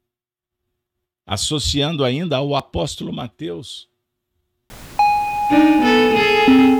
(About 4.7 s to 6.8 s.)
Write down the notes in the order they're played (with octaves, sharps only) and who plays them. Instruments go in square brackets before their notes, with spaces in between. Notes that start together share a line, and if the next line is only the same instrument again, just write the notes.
[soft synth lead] G#5
[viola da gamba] D4 D#4
B3 A4
G#4 A4
[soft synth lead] C4